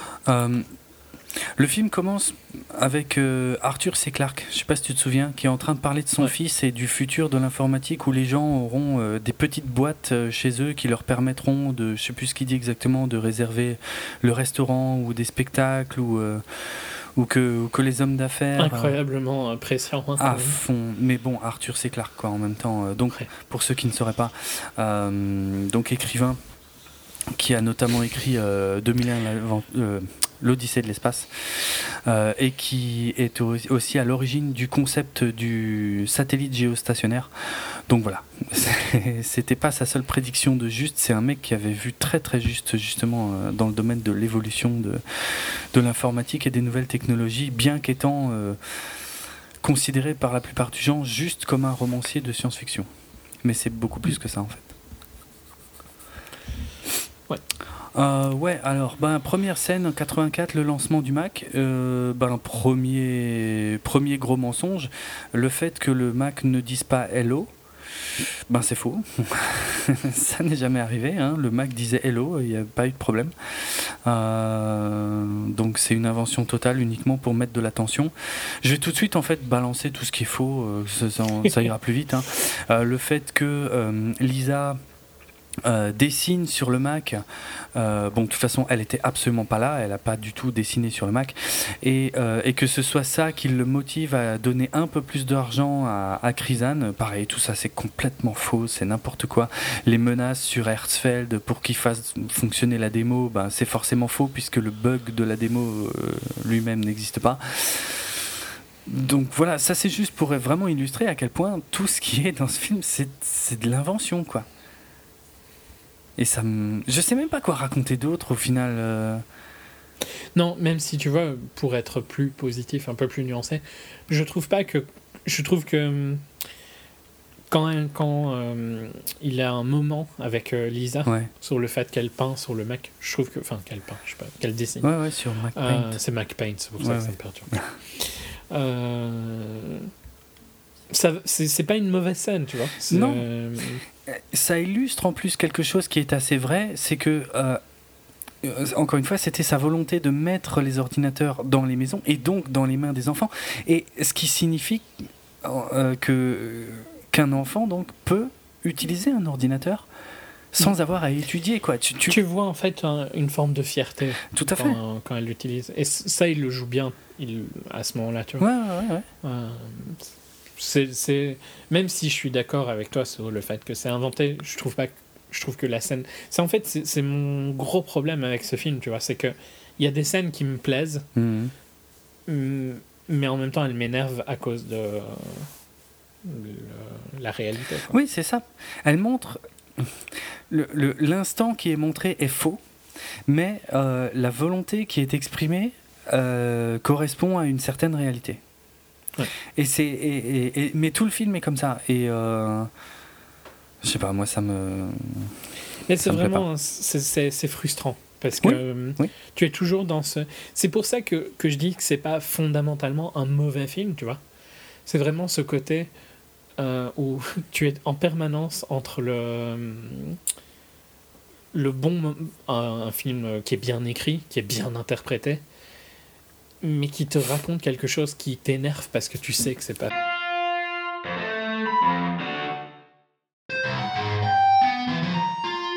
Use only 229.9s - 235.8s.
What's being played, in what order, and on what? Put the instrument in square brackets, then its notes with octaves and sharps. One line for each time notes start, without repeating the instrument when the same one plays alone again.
[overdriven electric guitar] F4
F2
A3
B5
F2
D3 F#4
[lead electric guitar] C5
C2
F#5
G#2
G5
B3
E3
F3
A#5
F4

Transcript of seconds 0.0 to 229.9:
Le film commence avec euh, Arthur C. Clarke, je sais pas si tu te souviens, qui est en train de parler de son Ouais. fils et du futur de l'informatique où les gens auront euh, des petites boîtes euh, chez eux qui leur permettront de, je sais plus ce qu'il dit exactement, de réserver le restaurant ou des spectacles ou, ou, que, ou que les hommes d'affaires. Incroyablement euh, pressant. hein, à fond, mais bon, Arthur C. Clarke quoi en même temps. euh, donc, Ouais. pour ceux qui ne sauraient pas, euh, donc écrivain qui a notamment écrit euh, 2001 l'avent- euh, l'Odyssée de l'espace euh, et qui est au- aussi à l'origine du concept du satellite géostationnaire. Donc voilà, c'était pas sa seule prédiction de juste, c'est un mec qui avait vu très très juste justement euh, dans le domaine de l'évolution de, de l'informatique et des nouvelles technologies, bien qu'étant euh, considéré par la plupart du gens juste comme un romancier de science-fiction. Mais c'est beaucoup plus que ça en fait. Ouais. Euh, ouais, alors, ben, première scène, en 84, le lancement du Mac. Euh, ben, premier, premier gros mensonge, le fait que le Mac ne dise pas Hello. Ben c'est faux, ça n'est jamais arrivé. hein. Le Mac disait Hello, il n'y a pas eu de problème. Euh, donc c'est une invention totale uniquement pour mettre de l'attention. Je vais tout de suite en fait balancer tout ce qui est faux, euh, ça ira plus vite. hein. Euh, le fait que euh, Lisa euh, dessine sur le Mac, euh, bon de toute façon elle était absolument pas là, elle a pas du tout dessiné sur le Mac, et, euh, et que ce soit ça qui le motive à donner un peu plus d'argent à, à pareil tout ça c'est complètement faux, c'est n'importe quoi. Les menaces sur Herzfeld pour qu'il fasse fonctionner la démo, ben, c'est forcément faux puisque le bug de la démo lui-même n'existe pas. Donc voilà, ça c'est juste pour vraiment illustrer à quel point tout ce qui est dans ce film, c'est de l'invention, quoi. Et ça me... Je sais même pas quoi raconter d'autre au final. euh. Non, même si tu vois, pour être plus positif, un peu plus nuancé, je trouve pas que. Je trouve que. hum, quand, quand euh, il a un moment avec euh, Lisa Ouais, sur le fait qu'elle peint sur le Mac, je trouve que. Enfin, qu'elle peint, je sais pas, qu'elle dessine. ouais, ouais, sur Mac Euh, Paint. c'est Mac Paint, c'est pour ça Ouais, que ça me perturbe. C'est, pas une mauvaise scène, tu vois. Non. euh, Ça illustre en plus quelque chose qui est assez vrai, c'est que, euh, encore une fois, c'était sa volonté de mettre les ordinateurs dans les maisons et donc dans les mains des enfants. Et ce qui signifie euh, que qu'un enfant donc peut utiliser un ordinateur sans avoir à étudier quoi. Tu, tu- tu vois en fait un- une forme de fierté tout à fait. quand, quand elle l'utilise. Et ça, il le joue bien il, à ce moment-là, tu vois. Ouais, ouais, ouais. Euh, c'est, c'est- même si je suis d'accord avec toi sur le fait que c'est inventé, je trouve pas. que- Je trouve que la scène. C'est en fait c'est, mon gros problème avec ce film, tu vois, c'est que il y a des scènes qui me plaisent, Mhm. mais en même temps elles m'énervent à cause de le- la réalité. quoi. Oui, c'est ça. Elle montre. L'instant qui est montré est faux, mais euh, la volonté qui est exprimée euh, correspond à une certaine réalité. Ouais. Et c'est, et- et- et- mais tout le film est comme ça. Et euh, je sais pas, moi ça me. Mais c'est vraiment c'est, frustrant parce que Oui, euh, oui. tu es toujours dans ce. C'est pour ça que, que je dis que c'est pas fondamentalement un mauvais film, tu vois. C'est vraiment ce côté euh, où tu es en permanence entre le le bon un film qui est bien écrit, qui est bien interprété, mais qui te raconte quelque chose qui t'énerve parce que tu sais que c'est pas